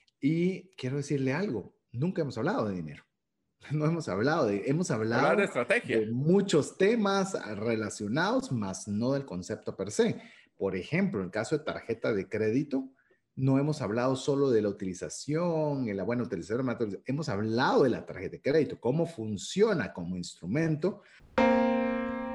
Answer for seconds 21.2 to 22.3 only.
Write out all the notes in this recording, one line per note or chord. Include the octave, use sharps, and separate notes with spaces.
A#3 C4